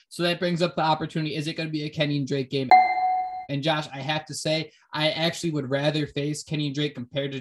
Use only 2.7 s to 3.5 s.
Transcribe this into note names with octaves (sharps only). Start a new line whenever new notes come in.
F#5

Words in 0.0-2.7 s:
So that brings up the opportunity. Is it going to be a Kenyan Drake game?